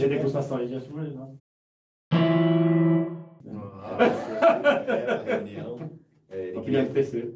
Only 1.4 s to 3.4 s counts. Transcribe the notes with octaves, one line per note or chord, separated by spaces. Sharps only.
E3 F#3 E4 F4 E5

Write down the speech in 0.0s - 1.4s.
Hoje degustação aí já foi, não.